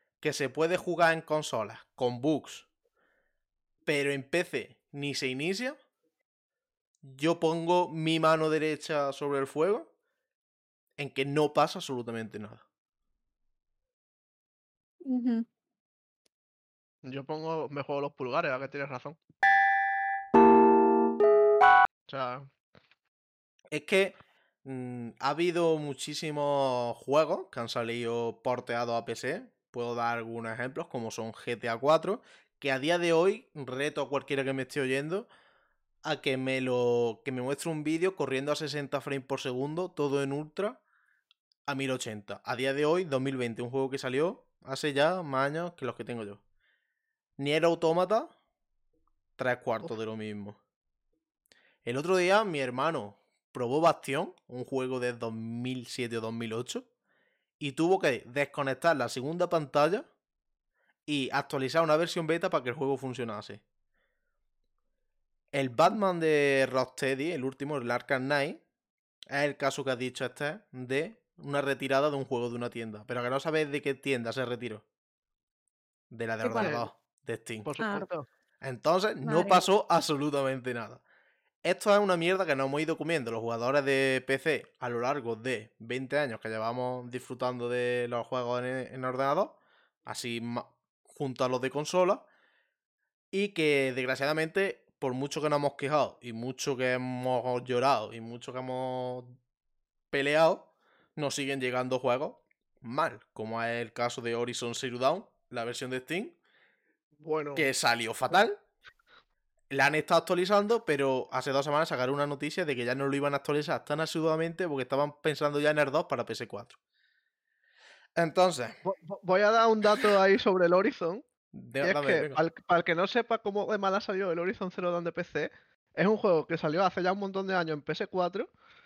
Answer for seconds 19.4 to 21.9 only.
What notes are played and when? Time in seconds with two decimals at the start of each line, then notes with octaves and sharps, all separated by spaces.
19.43 G5 G#6 A6 B6
20.34 A#3 E4 G4 A#4 A5
21.20 G#4 E5
21.61 F#5 G5 B5 C#6 E6 F#6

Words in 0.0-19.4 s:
que se puede jugar en consolas con bugs, pero en PC ni se inicia, yo pongo mi mano derecha sobre el fuego en que no pasa absolutamente nada. Yo pongo, me juego los pulgares, a que tienes razón.